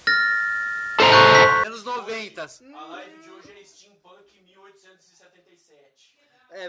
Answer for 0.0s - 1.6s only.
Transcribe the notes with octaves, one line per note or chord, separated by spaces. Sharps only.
F6 A6 A#6
A4 C5 A#5
C#6 F#6 G6
B6